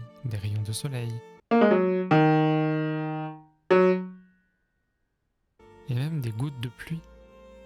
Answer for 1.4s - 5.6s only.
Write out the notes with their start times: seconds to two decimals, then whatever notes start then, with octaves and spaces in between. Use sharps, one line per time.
1.51 A#3
1.61 G#3
1.71 F#3
2.11 D#3
3.71 F#3